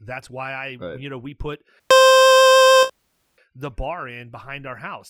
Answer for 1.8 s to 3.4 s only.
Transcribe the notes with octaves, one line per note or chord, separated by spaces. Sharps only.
C5